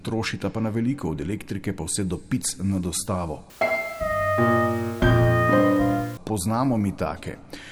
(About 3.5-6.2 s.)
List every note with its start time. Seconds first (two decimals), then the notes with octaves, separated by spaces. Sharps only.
3.61 E5 C7
4.01 G2 D#5
4.38 A#2
5.02 F2 A#2 D3 D#5 G6
5.49 G2 C5
5.79 A#2 F4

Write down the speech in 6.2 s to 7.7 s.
Poznamo mi take.